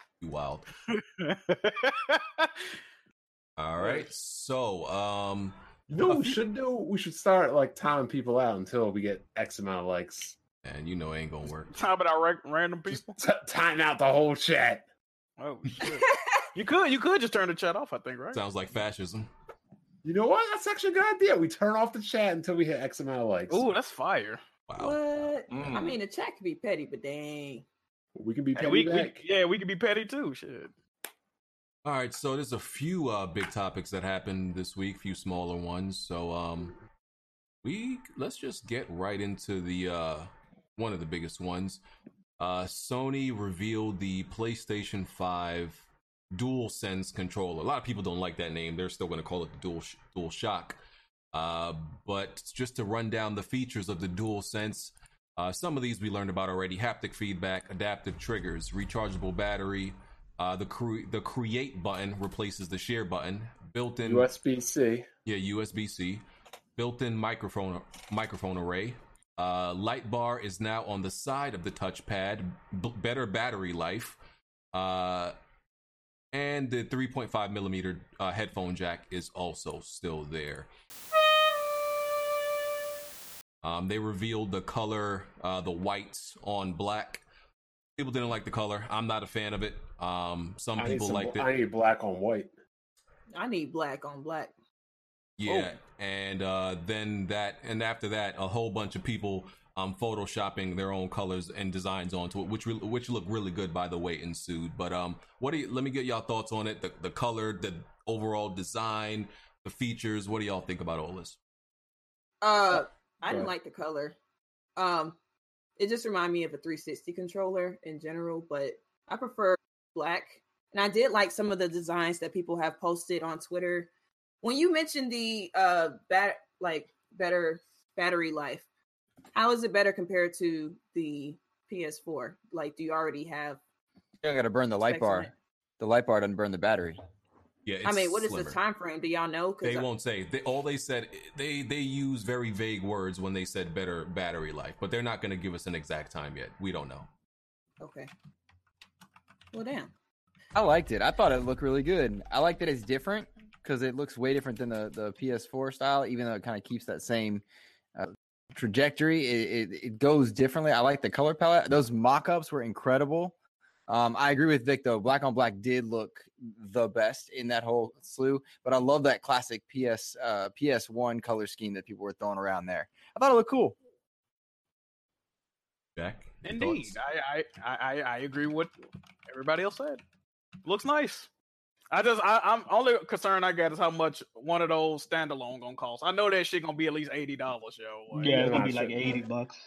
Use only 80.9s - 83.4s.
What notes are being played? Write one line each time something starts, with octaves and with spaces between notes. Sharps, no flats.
D#5
D5